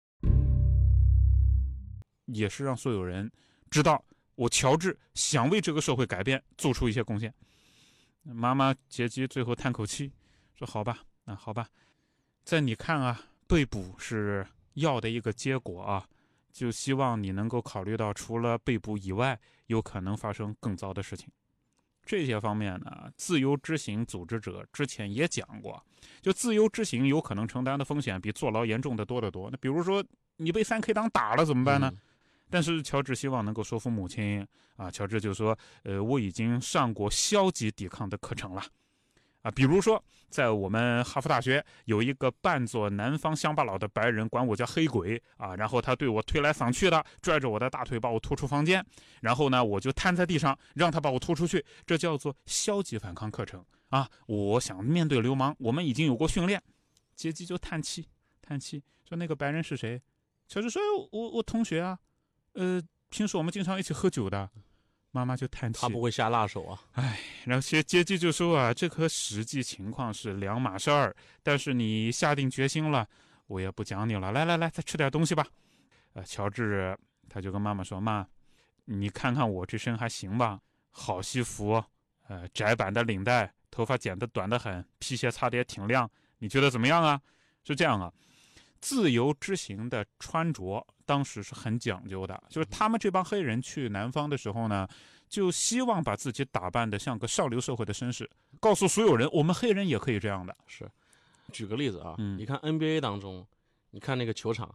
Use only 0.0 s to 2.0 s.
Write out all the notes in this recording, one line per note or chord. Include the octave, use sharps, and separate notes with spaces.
C2 G2